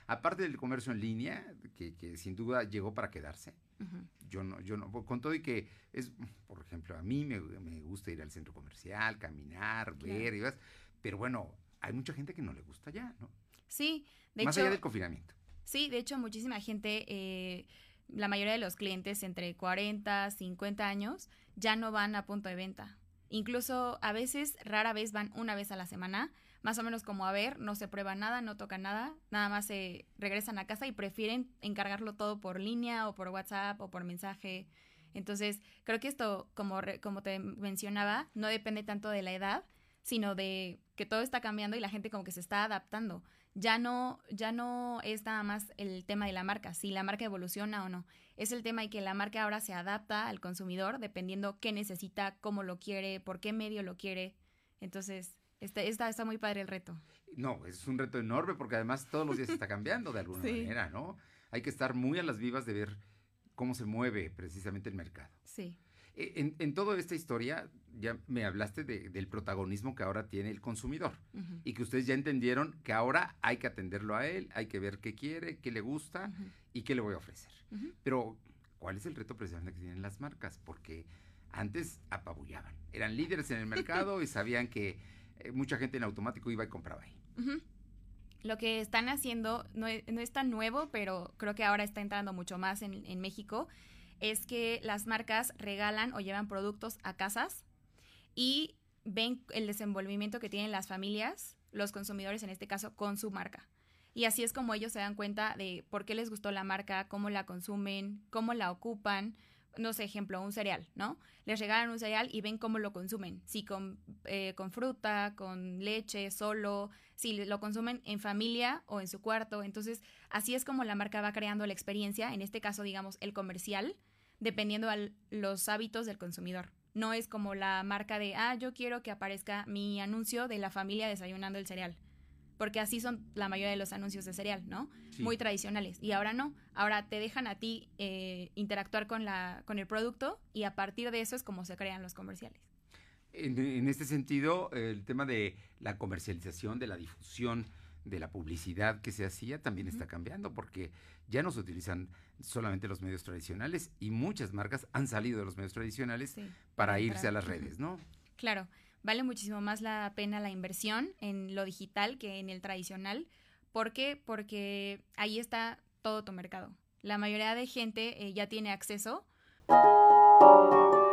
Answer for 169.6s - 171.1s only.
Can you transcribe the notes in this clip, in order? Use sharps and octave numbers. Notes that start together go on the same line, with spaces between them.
D#5 F5 G#5 B5
G#4
B5
F#3 G3 D4
F#4 G4 C#6
D5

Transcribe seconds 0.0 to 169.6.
Aparte del comercio en línea, que, que sin duda llegó para quedarse, yo no, yo no, con todo y que es, por ejemplo, a mí me, me gusta ir al centro comercial, caminar, ver, y vas, pero bueno, hay mucha gente que no le gusta ya, ¿no? Sí, de Más allá del confinamiento. Sí, de hecho, muchísima gente, eh, la mayoría de los clientes entre 40, 50 años, ya no van a punto de venta. Incluso a veces, rara vez van una vez a la semana, más o menos como a ver, no se prueba nada, no toca nada, nada más se regresan a casa y prefieren encargarlo todo por línea o por WhatsApp o por mensaje. Entonces, creo que esto, como, como te mencionaba, no depende tanto de la edad, sino de que todo está cambiando y la gente como que se está adaptando ya no, ya no es nada más el tema de la marca, si la marca evoluciona o no. Es el tema de que la marca ahora se adapta al consumidor dependiendo qué necesita, cómo lo quiere, por qué medio lo quiere. Entonces, está, está, está muy padre el reto. No, es un reto enorme porque además todos los días está cambiando de alguna manera, ¿no? Hay que estar muy a las vivas de ver cómo se mueve precisamente el mercado. Sí. E, en, en toda esta historia, ya me hablaste del protagonismo que ahora tiene el consumidor y que ustedes ya entendieron que ahora hay que atenderlo a él, hay que ver qué quiere, qué le gusta y qué le voy a ofrecer. Pero, ¿cuál es el reto precisamente que tienen las marcas? Porque antes apabullaban, eran líderes en el mercado y sabían que eh, mucha gente en automático iba y compraba ahí. Lo que están haciendo no es, no es, tan nuevo, pero creo que ahora está entrando mucho más en, en México, es que las marcas regalan o llevan productos a casas y ven el desenvolvimiento que tienen las familias, los consumidores en este caso, con su marca. Y así es como ellos se dan cuenta de por qué les gustó la marca, cómo la consumen, cómo la ocupan. No sé, ejemplo, un cereal, ¿no? Les regalan un cereal y ven cómo lo consumen. Si con, eh, con fruta, con leche, solo, si lo consumen en familia o en su cuarto. Entonces, así es como la marca va creando la experiencia, en este caso, digamos, el comercial, dependiendo de los hábitos del consumidor. No es como la marca de, ah, yo quiero que aparezca mi anuncio de la familia desayunando el cereal. Porque así son la mayoría de los anuncios de cereal, ¿no? Muy tradicionales. Y ahora no. Ahora te dejan a ti eh, interactuar con, la, con el producto y a partir de eso es como se crean los comerciales. En, en este sentido, el tema de la comercialización, de la difusión, de la publicidad que se hacía también está cambiando porque ya no se utilizan solamente los medios tradicionales y muchas marcas han salido de los medios tradicionales para irse a las redes, ¿no? Claro, vale muchísimo más la pena la inversión en lo digital que en el tradicional. ¿Por qué? Porque ahí está todo tu mercado. La mayoría de gente eh, ya tiene acceso